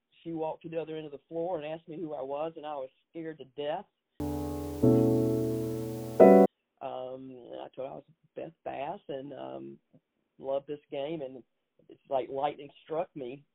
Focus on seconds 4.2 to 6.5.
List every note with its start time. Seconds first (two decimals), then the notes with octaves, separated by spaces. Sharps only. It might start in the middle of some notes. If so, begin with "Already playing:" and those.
Already playing: E2 D3
4.82 B2 A3 C#4 E4
6.20 G3 C#4 F#4 B4 E5